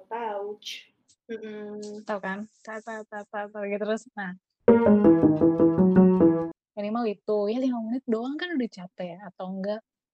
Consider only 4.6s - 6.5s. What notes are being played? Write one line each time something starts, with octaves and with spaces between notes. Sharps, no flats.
A#3
G#3
E3
D#3
E3
E3
F#3
F#3
E3